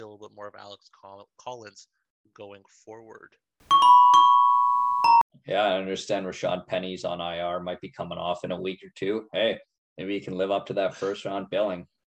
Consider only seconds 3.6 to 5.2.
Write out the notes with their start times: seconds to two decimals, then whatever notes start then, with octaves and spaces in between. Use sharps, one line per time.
3.71 C#6
3.82 B5
4.14 C#6
5.04 A#5